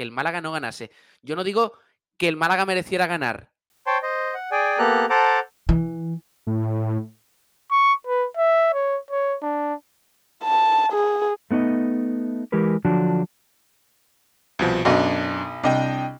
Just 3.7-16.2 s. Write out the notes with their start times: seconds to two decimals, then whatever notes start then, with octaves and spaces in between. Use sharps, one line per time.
3.87 C5 C#5 G5 A5 C6
4.03 C5 D#5
4.34 F#5
4.51 G#4 D5 G5 G#5
4.79 A#3 B3 G4 A4 A#5 F#6
5.10 A4 C5 F#5 A5 A#5 D6
5.69 E3
6.47 A2
7.71 C#6
8.07 B4
8.37 E5
8.74 C#5
9.10 C#5
9.42 D4
10.44 A5
10.92 G#4
11.51 A3 B3 D#4 C#5 D#5
12.52 E3 G#3 G4 A#4 B4
12.85 D3 F3 F#3 D4 F#4
14.59 C2 B2 F3
14.85 B1 F#2 D4 D#5
15.64 C2 D4 D#5 G5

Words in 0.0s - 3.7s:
el Málaga no ganase. Yo no digo que el Málaga mereciera ganar.